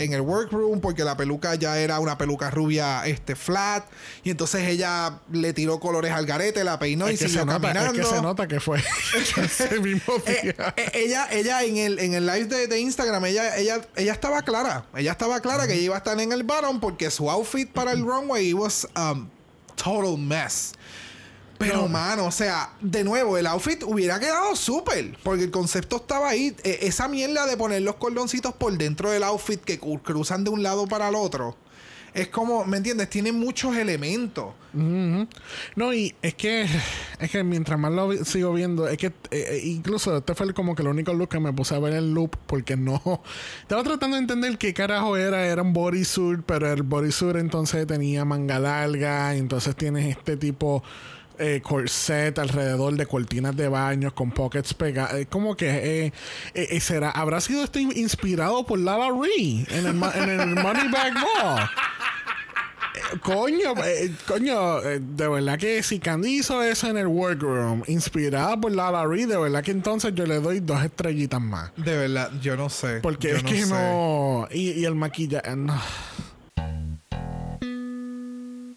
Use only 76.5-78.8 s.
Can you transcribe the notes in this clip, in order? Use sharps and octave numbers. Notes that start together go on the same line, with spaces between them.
D#2
E1
B3